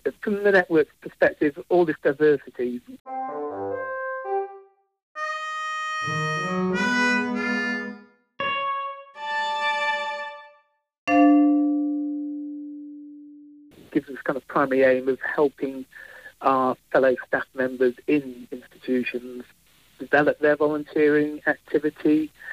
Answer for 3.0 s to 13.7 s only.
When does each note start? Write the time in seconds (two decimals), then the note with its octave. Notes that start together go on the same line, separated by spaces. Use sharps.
3.06 C4
3.29 D3
3.50 G2
3.71 C5
4.25 G4
5.17 D#5
6.03 D#3
6.40 F#3
6.74 G#3 B3 B4
7.35 F4
8.40 C#5
9.18 D5 A5
11.08 D4 C5 F5 A6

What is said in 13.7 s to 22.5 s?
gives us kind of primary aim of helping our fellow staff members in institutions develop their volunteering activity.